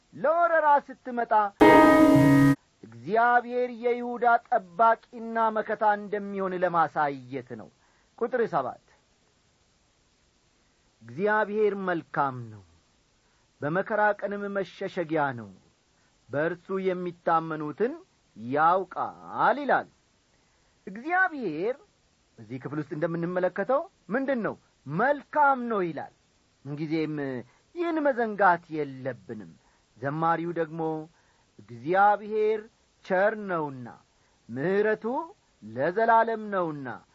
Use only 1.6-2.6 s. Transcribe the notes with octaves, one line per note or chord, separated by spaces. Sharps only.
D#4 G#4 B4
C#4
C#3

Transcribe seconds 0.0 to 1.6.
ለወረራ ስትመጣ